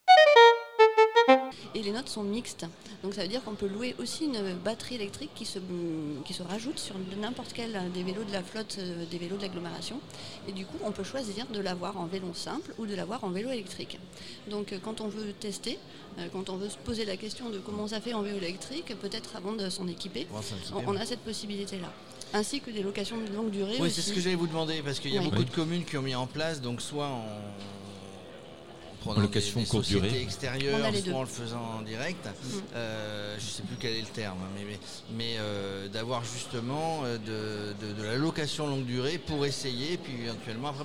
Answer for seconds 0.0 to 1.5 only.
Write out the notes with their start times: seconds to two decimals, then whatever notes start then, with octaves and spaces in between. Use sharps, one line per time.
0.09 F#5
0.17 D#5
0.26 D5
0.36 A#4
0.79 A4
0.98 A4
1.16 A#4
1.28 C4